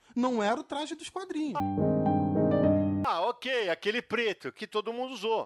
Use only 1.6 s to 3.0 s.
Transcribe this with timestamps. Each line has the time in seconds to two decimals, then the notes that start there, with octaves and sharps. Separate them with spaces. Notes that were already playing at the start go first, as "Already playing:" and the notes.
Already playing: G2 G5
1.77 D#3 G#3 C4 D#4
2.06 G2 G5
2.35 D#3 G#3 C4 D#4
2.51 D5
2.63 G2 D#5